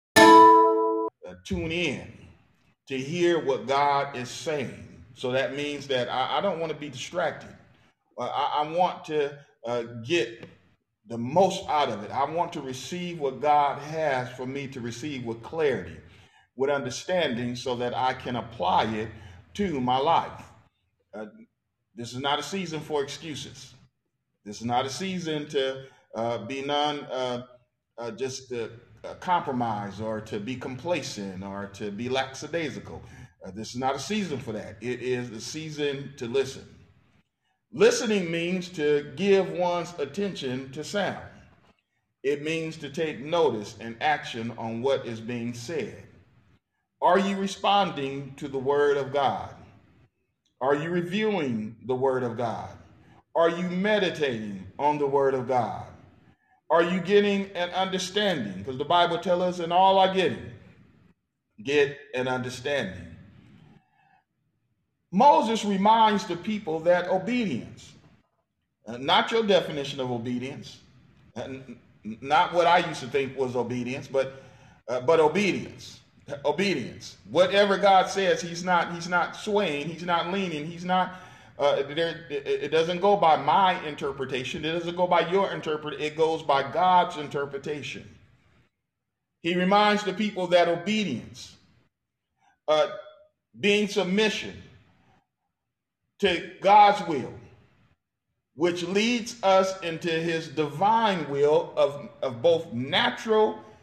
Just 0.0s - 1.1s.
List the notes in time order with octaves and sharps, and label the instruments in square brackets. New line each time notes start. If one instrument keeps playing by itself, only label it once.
[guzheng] E4 A4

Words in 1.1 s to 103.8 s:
uh, tune in to hear what God is saying. So that means that I, I don't want to be distracted. I, I want to uh, get the most out of it. I want to receive what God has for me to receive with clarity, with understanding, so that I can apply it to my life. Uh, this is not a season for excuses. This is not a season to uh, be non, uh, uh just to uh, compromise or to be complacent or to be lackadaisical. Uh, this is not a season for that. It is a season to listen. Listening means to give one's attention to sound. It means to take notice and action on what is being said. Are you responding to the Word of God? Are you reviewing the Word of God? Are you meditating on the Word of God? Are you getting an understanding? Because the Bible tells us, in all I getting, get an understanding. Moses reminds the people that obedience, uh, not your definition of obedience, uh, not what I used to think was obedience, but uh, but obedience, obedience. Whatever God says, He's not He's not swaying, He's not leaning, He's not. Uh, there, it doesn't go by my interpretation. It doesn't go by your interpret. It goes by God's interpretation. He reminds the people that obedience, uh, being submission, to God's will which leads us into his divine will of, of both natural